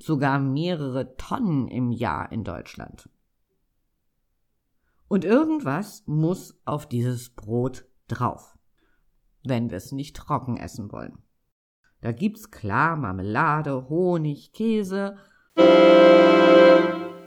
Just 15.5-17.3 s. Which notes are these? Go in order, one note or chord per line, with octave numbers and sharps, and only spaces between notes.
G2 F3 E4 C5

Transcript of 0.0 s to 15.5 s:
sogar mehrere Tonnen im Jahr in Deutschland. Und irgendwas muss auf dieses Brot drauf, wenn wir es nicht trocken essen wollen. Da gibt's klar Marmelade, Honig, Käse,